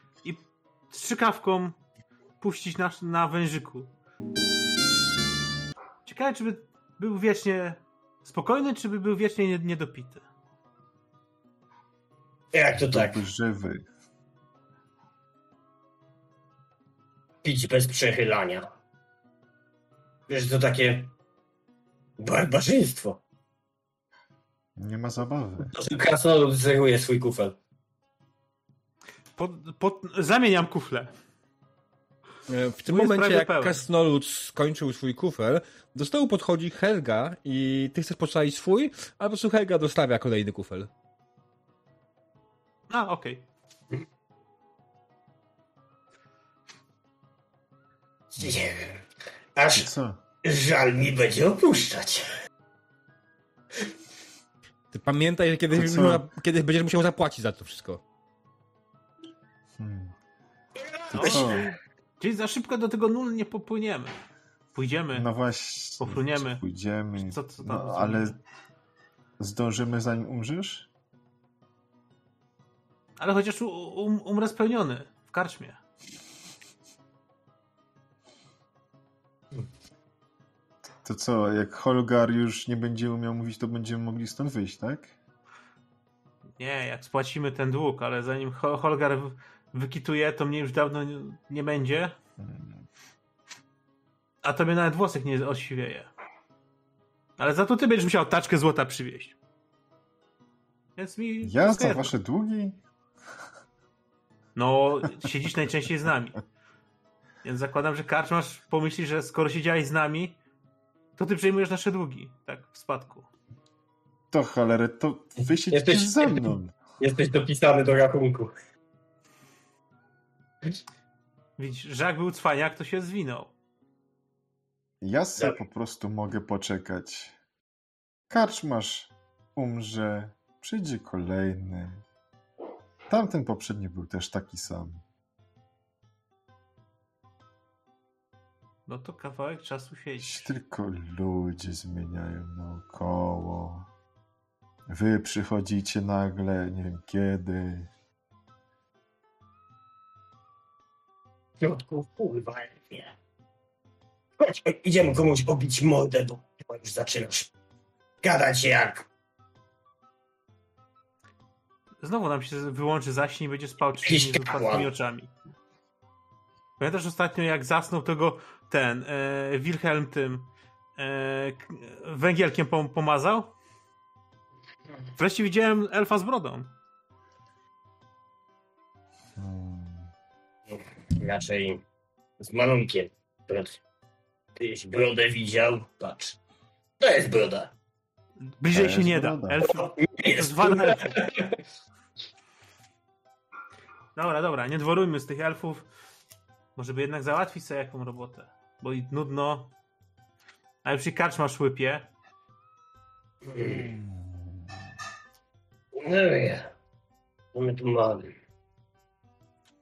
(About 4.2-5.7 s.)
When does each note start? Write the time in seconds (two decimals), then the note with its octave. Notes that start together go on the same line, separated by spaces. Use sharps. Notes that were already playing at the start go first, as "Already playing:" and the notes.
Already playing: A#2 G#3 D#4 G4
4.36 A#2 G#3 D#4 G4 G5
4.76 D2 D3 G#3 C4 F4 F5
5.16 D2 D3 G#3 C4 F4 D5